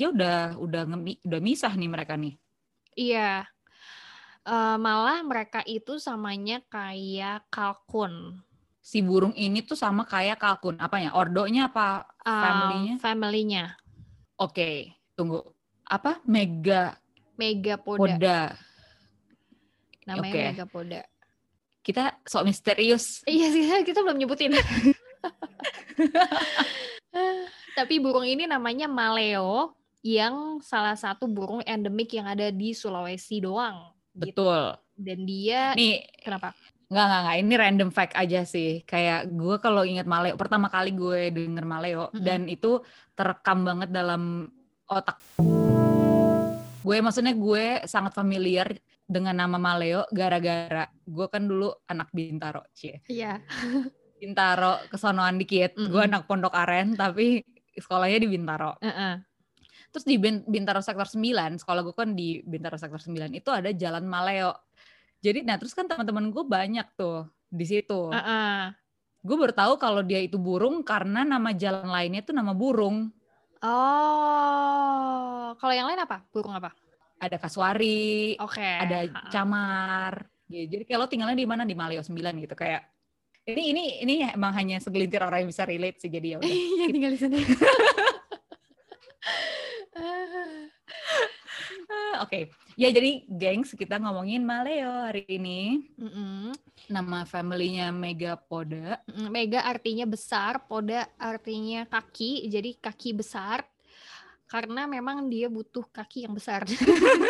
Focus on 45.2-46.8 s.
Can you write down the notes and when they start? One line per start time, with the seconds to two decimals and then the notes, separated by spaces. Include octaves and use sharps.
45.39 G2 D3 E3 A3 E4
45.69 B2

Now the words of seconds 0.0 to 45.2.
aja udah udah ngemi, udah misah nih mereka nih. Iya. Uh, malah mereka itu samanya kayak kalkun. Si burung ini tuh sama kayak kalkun. Apanya? Ordonya apa family-nya? Uh, family-nya. Oke, okay, tunggu. Apa? Mega Megapoda. Poda. Namanya okay. Megapoda. Kita sok misterius. Iya sih, kita belum nyebutin. Tapi burung ini namanya maleo yang salah satu burung endemik yang ada di Sulawesi doang. Gitu. Betul. Dan dia nih kenapa? Nggak, nggak, nggak. Ini random fact aja sih. Kayak gue kalau inget Maleo, pertama kali gue denger Maleo, mm -hmm. dan itu terekam banget dalam otak